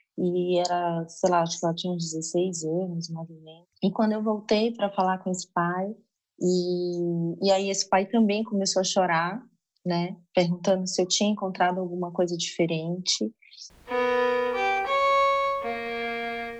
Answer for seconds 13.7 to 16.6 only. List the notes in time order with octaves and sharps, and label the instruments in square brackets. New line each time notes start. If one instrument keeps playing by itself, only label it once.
[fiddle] B3 A#4
G4
C#5
A#3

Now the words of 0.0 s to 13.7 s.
e era, sei lá, acho que ela tinha uns 16 anos, mais ou menos. E quando eu voltei para falar com esse pai, e, e aí esse pai também começou a chorar, né, perguntando se eu tinha encontrado alguma coisa diferente.